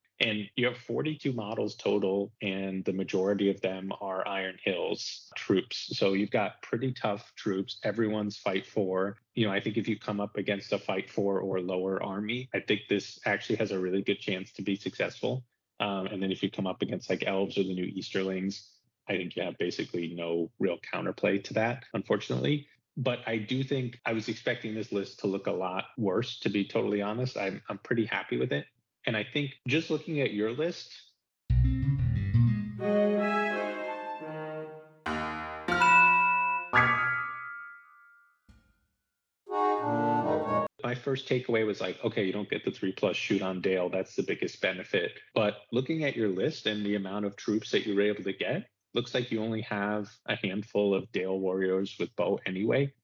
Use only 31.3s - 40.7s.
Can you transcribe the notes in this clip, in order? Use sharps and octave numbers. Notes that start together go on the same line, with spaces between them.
B1
C4
C#3
D#1
G2
A#2
G#3
F#3 G#3 F#4 G#4 D#5
G#4 E5 G#5
D#4 F#4 C5
A5
D#3
D#2
F3 F6
B5 F#6 E7
D6 D#6 F6 G#6 B6 C#7
D#4 F#4 G#4
A#2 D3 D4
G2 D#3 G3 A3 D#4
F2 A#2 G#3 C#5